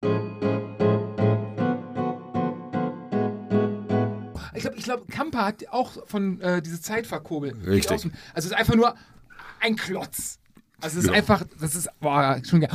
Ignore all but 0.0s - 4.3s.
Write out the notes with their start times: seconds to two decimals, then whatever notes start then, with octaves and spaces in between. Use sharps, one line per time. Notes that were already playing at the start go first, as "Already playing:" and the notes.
0.03 A2 F3 G#3 C#4 G#4
0.42 A2 F3 G#3 C#4 G#4
0.80 A2 F3 G#3 C#4 G#4
1.18 A2 F3 G#3 C#4 G#4
1.58 D3 F3 B3 F#4
1.95 D3 F3 B3 F#4
2.34 D3 F3 B3 F#4
2.73 D3 F3 B3 F#4
3.12 A2 G#3 B3 F#4
3.50 A2 G#3 B3 F#4
3.89 A2 G#3 B3 F#4